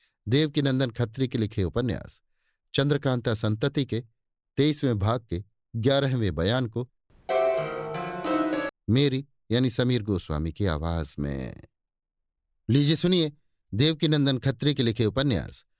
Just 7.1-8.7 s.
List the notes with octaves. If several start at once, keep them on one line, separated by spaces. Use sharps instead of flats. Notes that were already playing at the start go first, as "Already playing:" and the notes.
F#4 G4 C5 E5 F#5
A2 D#3 A#4
F3 F#3
D#4 E4 F#4 C5
D4 C#5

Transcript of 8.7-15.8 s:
मेरी यानी समीर गोस्वामी की आवाज़ में। लीजिए सुनिए देवकीनंदन खत्री के लिखे उपन्यास,